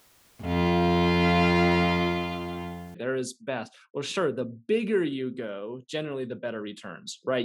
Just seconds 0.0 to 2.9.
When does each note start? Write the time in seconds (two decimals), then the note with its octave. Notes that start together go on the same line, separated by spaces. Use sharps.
0.42 F2 F4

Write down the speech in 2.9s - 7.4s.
There is best. Well, sure, the bigger you go, generally the better returns, right?